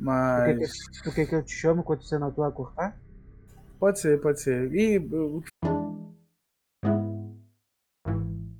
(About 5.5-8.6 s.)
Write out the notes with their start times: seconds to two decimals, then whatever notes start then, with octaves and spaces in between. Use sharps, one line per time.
5.62 F2 E3 G#3 D4
6.83 G#2 G#3 B3 E4
8.05 G#1 G#2 E3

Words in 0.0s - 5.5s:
Mas. que, por que que eu te chamo quando você não atua a cortar? Pode ser, pode ser. E o que